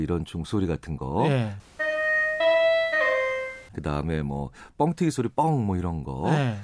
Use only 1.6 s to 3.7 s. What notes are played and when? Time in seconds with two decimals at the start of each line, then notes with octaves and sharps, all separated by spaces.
1.80 D#5
2.40 E5
2.92 D#5
3.01 C5